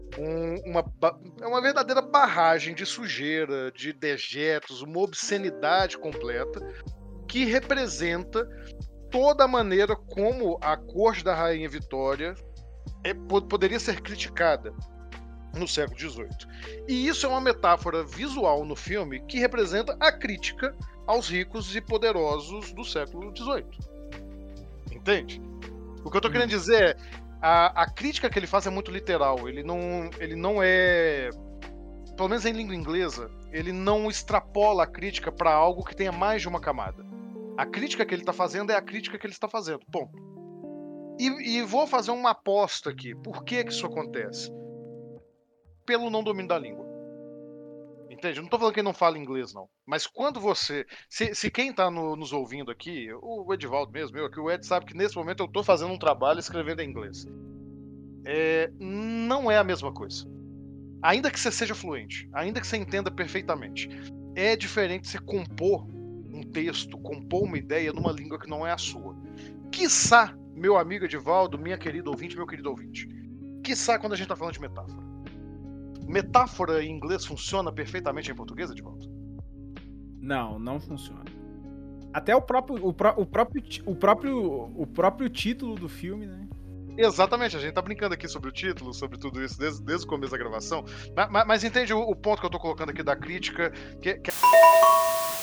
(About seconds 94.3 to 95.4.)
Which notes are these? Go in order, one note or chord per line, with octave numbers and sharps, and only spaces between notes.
B5
E5
B5
E5
C#6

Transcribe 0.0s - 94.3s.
um, uma, é uma verdadeira barragem de sujeira, de dejetos, uma obscenidade completa que representa toda a maneira como a corte da Rainha Vitória é, poderia ser criticada no século XVIII. E isso é uma metáfora visual no filme que representa a crítica aos ricos e poderosos do século XVIII. Entende? O que eu estou querendo dizer é a, a crítica que ele faz é muito literal. Ele não, ele não é. Pelo menos em língua inglesa, ele não extrapola a crítica para algo que tenha mais de uma camada. A crítica que ele está fazendo é a crítica que ele está fazendo. Ponto. E, e, vou fazer uma aposta aqui. Por que, que isso acontece? Pelo não domínio da língua. Entende? Não estou falando que não fala inglês, não. Mas quando você. Se, se quem está no, nos ouvindo aqui, o Edivaldo mesmo, eu aqui, o Ed sabe que nesse momento eu estou fazendo um trabalho escrevendo em inglês. É, não é a mesma coisa. Ainda que você seja fluente, ainda que você entenda perfeitamente, é diferente você compor um texto, compor uma ideia numa língua que não é a sua. Quiçá, meu amigo Edivaldo, minha querida ouvinte, meu querido ouvinte. Quiçá quando a gente está falando de metáfora. Metáfora em inglês funciona perfeitamente em português, Edvaldo? Não, não funciona. Até o próprio, o, o, próprio, o, próprio, o próprio título do filme, né? Exatamente, a gente tá brincando aqui sobre o título, sobre tudo isso, desde, desde o começo da gravação. Mas, mas, entende o, o, ponto que eu tô colocando aqui da crítica, que, que,